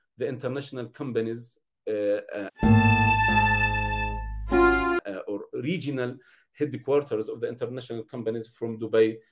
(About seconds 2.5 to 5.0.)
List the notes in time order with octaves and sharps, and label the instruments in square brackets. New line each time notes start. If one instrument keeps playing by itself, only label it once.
[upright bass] G#1 [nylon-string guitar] A2 A#3 [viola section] A5
[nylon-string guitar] G#2
[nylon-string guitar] C#4 F#4 [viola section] F4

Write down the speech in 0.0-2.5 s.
the international companies uh,